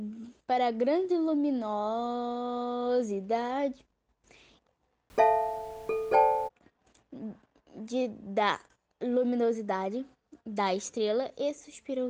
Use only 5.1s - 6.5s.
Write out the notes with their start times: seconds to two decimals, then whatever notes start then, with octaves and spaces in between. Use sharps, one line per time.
5.18 A4 C#5 E5 F5 A5
5.89 A4
6.11 A4 C5 D5 G5 A5